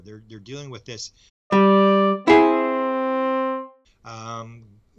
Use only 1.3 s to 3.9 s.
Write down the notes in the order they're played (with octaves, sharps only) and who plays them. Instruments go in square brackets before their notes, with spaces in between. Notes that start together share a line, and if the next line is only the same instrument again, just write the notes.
[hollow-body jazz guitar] G3 [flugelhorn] D5
[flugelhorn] C4 [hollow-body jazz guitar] E4 G#4